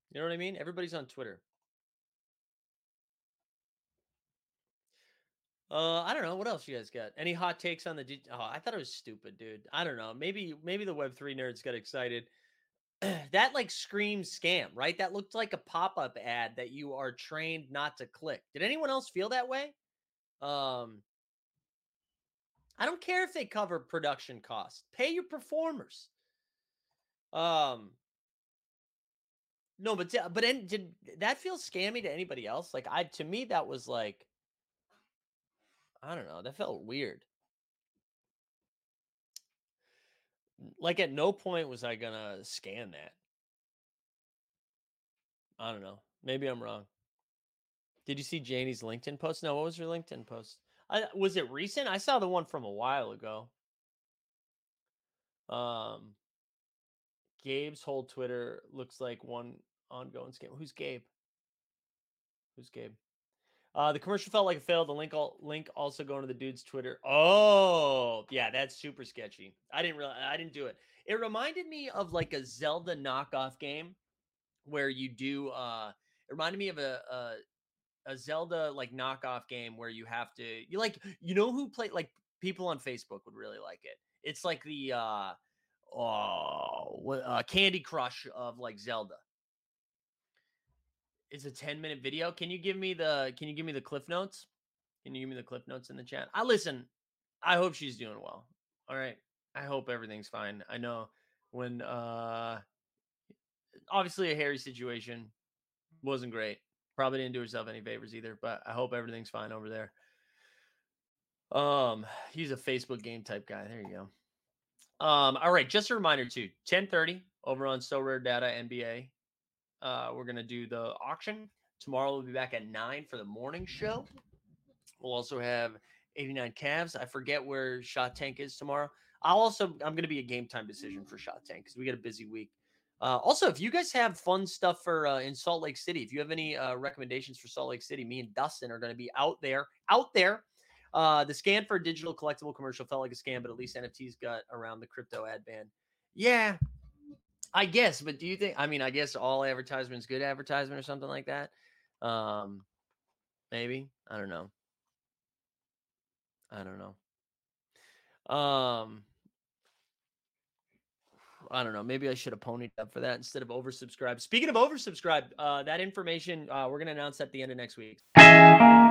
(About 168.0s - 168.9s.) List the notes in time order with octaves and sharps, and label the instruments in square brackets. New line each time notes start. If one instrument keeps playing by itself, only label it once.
[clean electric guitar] E3 C#4 G#4 D#5 E5
A#3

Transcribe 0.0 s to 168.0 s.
You know what I mean? Everybody's on Twitter. Uh, I don't know what else you guys got. Any hot takes on the? Oh, I thought it was stupid, dude. I don't know. Maybe maybe the Web three nerds got excited. that like screams scam, right? That looked like a pop up ad that you are trained not to click. Did anyone else feel that way? Um, I don't care if they cover production costs. Pay your performers. Um, no, but but did that feel scammy to anybody else? Like I to me that was like I don't know. That felt weird. Like at no point was I gonna scan that. I don't know. Maybe I'm wrong. Did you see Janie's LinkedIn post? No, what was her LinkedIn post? I, was it recent? I saw the one from a while ago. Um, Gabe's whole Twitter looks like one ongoing scam. Who's Gabe? Who's Gabe? Uh, the commercial felt like a fail. The link, all, link also going to the dude's Twitter. Oh, yeah, that's super sketchy. I didn't realize I didn't do it. It reminded me of like a Zelda knockoff game where you do. Uh, it reminded me of a, a a Zelda like knockoff game where you have to you like you know who play like people on Facebook would really like it. It's like the uh oh uh, Candy Crush of like Zelda. It's a 10 minute video. Can you give me the can you give me the cliff notes? Can you give me the cliff notes in the chat? I listen. I hope she's doing well. All right. I hope everything's fine. I know when uh obviously a hairy situation wasn't great Probably didn't do herself any favors either, but I hope everything's fine over there. Um, he's a Facebook game type guy. There you go. Um, all right, just a reminder too, 1030 over on Sorare Data NBA. Uh, we're gonna do the auction. Tomorrow we'll be back at nine for the morning show. We'll also have 89 Cavs. I forget where Shot Tank is tomorrow. I'll also I'm gonna be a game time decision for Shot Tank because we got a busy week. Uh, also, if you guys have fun stuff for uh, in Salt Lake City, if you have any uh, recommendations for Salt Lake City, me and Dustin are going to be out there. Out there, uh, the scan for digital collectible commercial felt like a scam, but at least NFTs got around the crypto ad ban. Yeah, I guess, but do you think? I mean, I guess all advertisements good advertisement or something like that. Um, maybe I don't know. I don't know. Um, I don't know. Maybe I should have ponied up for that instead of oversubscribed. Speaking of oversubscribed, uh, that information uh, we're going to announce at the end of next week.